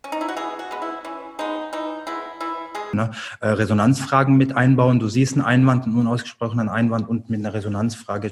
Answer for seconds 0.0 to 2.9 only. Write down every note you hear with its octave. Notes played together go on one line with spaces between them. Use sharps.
C#4
D#4
E4
F#4
E3 G#4
F#4
G#3 B3
E4
E3 C#4
G#3 B3 D#4
E3 D#4
G#3 B3 E4
E3 E4
G#3 G#4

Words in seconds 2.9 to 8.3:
Ne? Äh, Resonanzfragen mit einbauen. Du siehst einen Einwand, einen unausgesprochenen Einwand und mit einer Resonanzfrage.